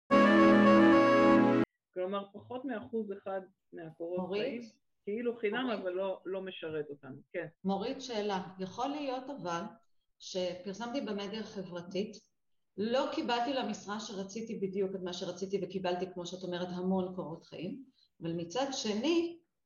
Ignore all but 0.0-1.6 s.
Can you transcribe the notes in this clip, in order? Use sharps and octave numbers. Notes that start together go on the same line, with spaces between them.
B2 G#3 C#4 E4 C#5
D5
C#5
D5
C#5
D5
C#5